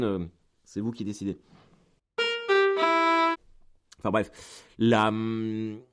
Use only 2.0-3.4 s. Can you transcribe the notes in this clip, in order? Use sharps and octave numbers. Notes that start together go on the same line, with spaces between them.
A#4
G4
E4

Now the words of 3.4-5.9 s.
Enfin bref, la hum,